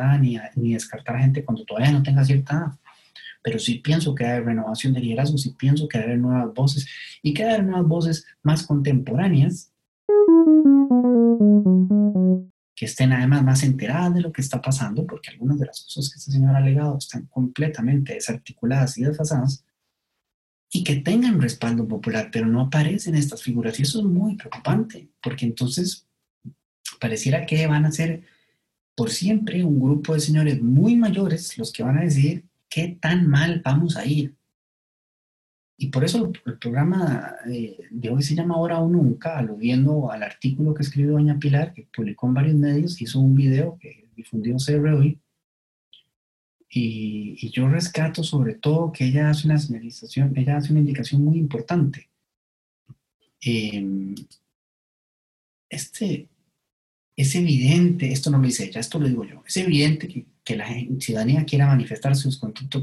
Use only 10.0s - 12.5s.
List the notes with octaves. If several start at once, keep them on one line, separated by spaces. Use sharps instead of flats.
G#4
E4
D#4
C#4
B3
B3
A#3
G#3
F#3
G#3
F#3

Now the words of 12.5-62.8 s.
que estén además más enteradas de lo que está pasando, porque algunas de las cosas que este señor ha alegado están completamente desarticuladas y desfasadas, y que tengan respaldo popular, pero no aparecen estas figuras. Y eso es muy preocupante, porque entonces pareciera que van a ser por siempre un grupo de señores muy mayores los que van a decir qué tan mal vamos a ir y por eso el programa eh, de hoy se llama Ahora o Nunca, aludiendo al artículo que escribió doña Pilar, que publicó en varios medios, hizo un video que difundió CR hoy. Y, y, yo rescato sobre todo que ella hace una señalización, ella hace una indicación muy importante. Em, este, es evidente, esto no lo dice ella, esto lo digo yo, es evidente que, que la ciudadanía quiera manifestar su descontento